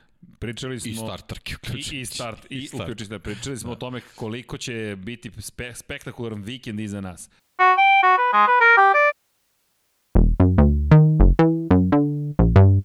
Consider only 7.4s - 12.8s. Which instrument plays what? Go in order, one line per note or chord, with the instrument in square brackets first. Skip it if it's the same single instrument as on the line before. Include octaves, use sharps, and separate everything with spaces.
[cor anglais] F#4
G5
F#4
B4
G#3
B4
A#4
G4
D5
[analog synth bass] E1
F#2
D2
D#3
F#1
E3
F#2
D3
A#1
G2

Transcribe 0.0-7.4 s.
Pričali smo... I start trke uključujući. I, i start, i, i start. uključujući. Pričali smo da. o tome koliko će biti spe, spektakularan vikend iza nas.